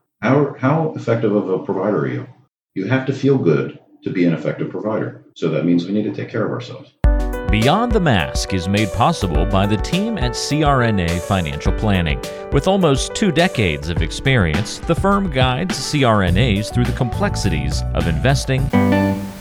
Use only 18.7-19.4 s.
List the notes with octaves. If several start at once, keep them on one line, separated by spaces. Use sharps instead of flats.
G2 B3
D4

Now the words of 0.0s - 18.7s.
How, how effective of a provider are you? You have to feel good to be an effective provider. So that means we need to take care of ourselves. Beyond the Mask is made possible by the team at CRNA Financial Planning. With almost two decades of experience, the firm guides CRNAs through the complexities of investing